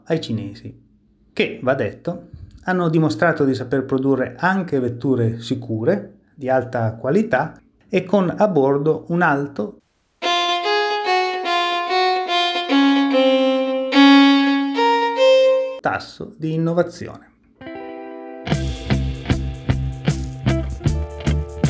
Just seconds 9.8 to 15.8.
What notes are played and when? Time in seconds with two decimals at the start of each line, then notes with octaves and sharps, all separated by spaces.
10.23 F4
10.64 G#4
11.05 F#4
11.46 F4
11.88 F#4
12.28 F4
12.69 C#4
13.11 C4
13.92 C#4
14.75 A#4
15.17 C5